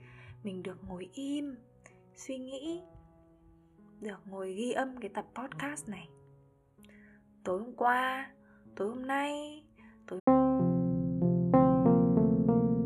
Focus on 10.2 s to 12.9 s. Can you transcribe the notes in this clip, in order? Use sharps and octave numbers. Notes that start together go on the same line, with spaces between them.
D2 C4
C3 F3
D2
C3 F3
D2 C4
C3 F3 A#3
D2 A3
C3 F3 A#3